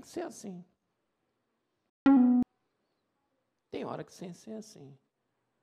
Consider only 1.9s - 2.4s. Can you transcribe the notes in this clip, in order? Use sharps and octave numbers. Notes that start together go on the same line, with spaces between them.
C#4
B3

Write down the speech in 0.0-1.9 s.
que ser assim.